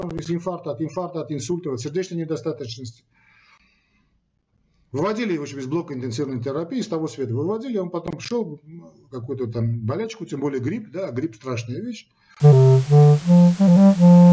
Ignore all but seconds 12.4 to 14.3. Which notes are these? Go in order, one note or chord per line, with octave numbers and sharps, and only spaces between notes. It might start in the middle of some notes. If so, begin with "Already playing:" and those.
D3
C3
D3
F3
G3
F3
G3
F3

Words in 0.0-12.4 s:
из инфаркта, от инфаркта, от инсульта, от сердечной недостаточности. Выводили его из блока интенсивной терапии, с того света выводили, он потом шел какую-то там болячку, тем более грипп, да, грипп страшная вещь,